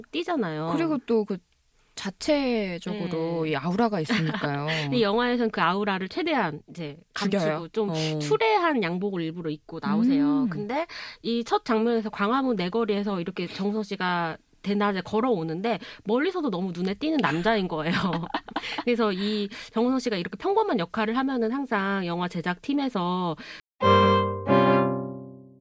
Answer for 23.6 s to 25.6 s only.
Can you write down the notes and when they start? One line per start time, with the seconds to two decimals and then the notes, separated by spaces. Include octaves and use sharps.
23.81 G2 G3 A#3 C5
24.46 C3 G3 C#4 F4